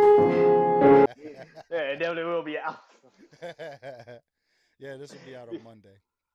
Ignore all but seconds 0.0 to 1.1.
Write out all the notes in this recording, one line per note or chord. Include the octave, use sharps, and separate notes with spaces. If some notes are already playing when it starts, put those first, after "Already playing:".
Already playing: G#4
E2 C#3 F3
C#3 F3 A3 C#4 G#4